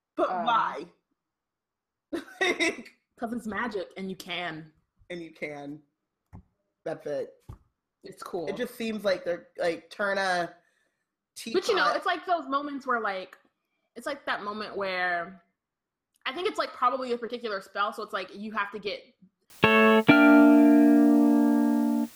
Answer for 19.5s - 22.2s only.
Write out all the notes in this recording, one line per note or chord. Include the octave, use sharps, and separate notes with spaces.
A3 A4 C#5
A#3 D4 E5 G5 F6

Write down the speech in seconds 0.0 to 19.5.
But um, why? Because it's magic and you can. And you can. That's it. It's cool. It just seems like they're like turn a teapot. But you know, it's like those moments where like it's like that moment where I think it's like probably a particular spell, so it's like you have to get